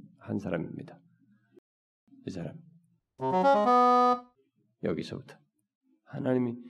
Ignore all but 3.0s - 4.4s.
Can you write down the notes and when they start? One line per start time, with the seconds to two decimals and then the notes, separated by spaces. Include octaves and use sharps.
3.21 C3
3.32 F#3
3.43 C#4
3.54 G#3
3.65 B3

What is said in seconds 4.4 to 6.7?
여기서부터 하나님이